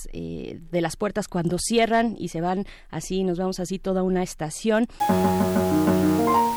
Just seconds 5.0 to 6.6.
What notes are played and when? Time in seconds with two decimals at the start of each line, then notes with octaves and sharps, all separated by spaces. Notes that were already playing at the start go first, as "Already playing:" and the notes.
Already playing: G#5
5.09 F#2
5.24 F#2
5.40 F#2
5.56 F#2
5.71 D#3
5.87 F#2
6.03 D#3
6.18 A#3
6.27 C6
6.34 A#5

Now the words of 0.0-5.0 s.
de las puertas cuando cierran y se van así, nos vamos así toda una estación.